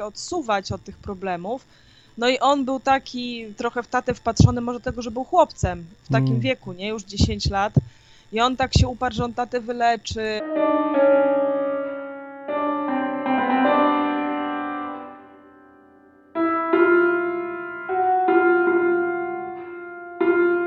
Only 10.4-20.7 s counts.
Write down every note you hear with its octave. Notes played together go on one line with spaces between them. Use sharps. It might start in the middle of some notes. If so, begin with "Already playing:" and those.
Already playing: D#4
D4
C#4
D4
C4
C4
B3
C4
D4
E4
F4
F#4
F4
F4
F4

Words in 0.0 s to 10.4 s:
odsuwać od tych problemów. No i on był taki trochę w tatę wpatrzony może tego, że był chłopcem w takim mm. wieku, nie? Już 10 lat i on tak się uparł, że on tatę wyleczy,